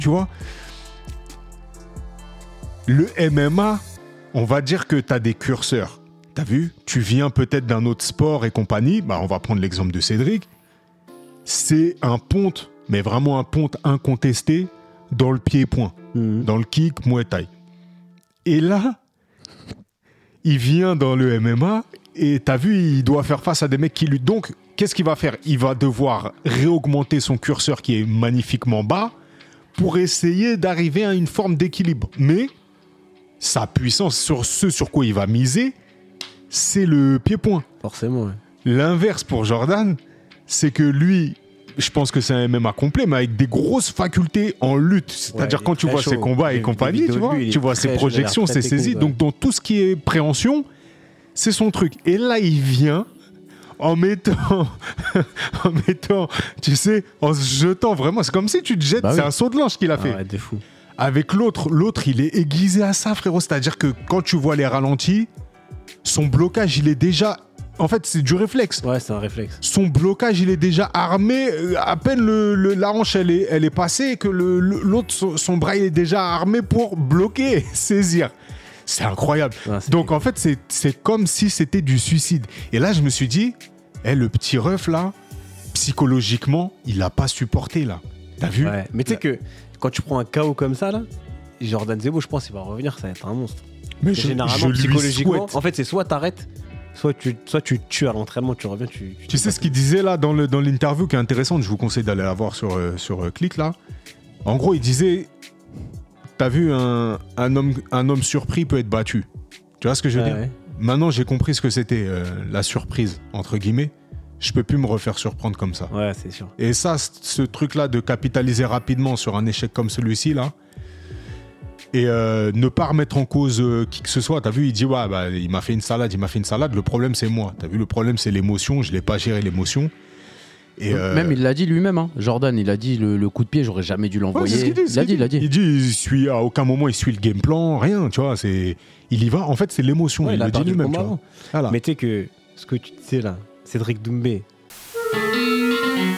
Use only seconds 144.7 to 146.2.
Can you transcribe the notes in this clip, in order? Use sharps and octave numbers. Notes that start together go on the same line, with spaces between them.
A#4
A4
A3 G#4
A4
B3 A#4
A4
A#4
C4
C4
F#3